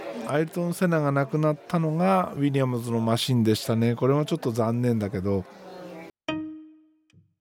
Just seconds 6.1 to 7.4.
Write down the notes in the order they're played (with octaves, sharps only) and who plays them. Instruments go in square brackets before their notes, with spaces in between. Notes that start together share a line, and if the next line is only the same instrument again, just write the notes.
[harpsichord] D#4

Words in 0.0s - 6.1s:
アイルトン・セナが亡くなったのがウィリアムズのマシンでしたね。これもちょっと残念だけど。